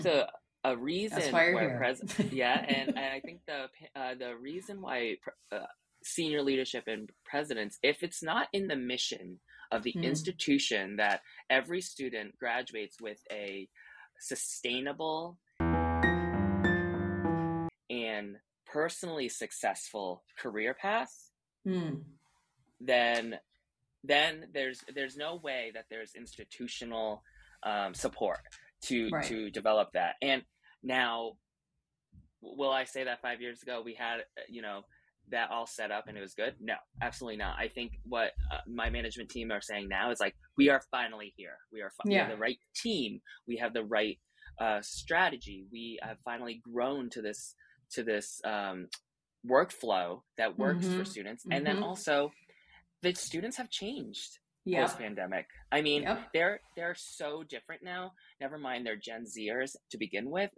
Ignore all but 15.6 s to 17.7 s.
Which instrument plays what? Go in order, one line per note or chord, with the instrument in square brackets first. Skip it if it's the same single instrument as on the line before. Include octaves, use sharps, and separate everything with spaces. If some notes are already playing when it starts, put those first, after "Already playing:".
Already playing: [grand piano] E2 E3
E3
F3 A#6
G2
F3 A6
G2
E3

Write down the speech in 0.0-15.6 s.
the a reason why you're why here. pres yeah, and, and I think the uh, the reason why uh, senior leadership and presidents, if it's not in the mission of the Mm. institution that every student graduates with a sustainable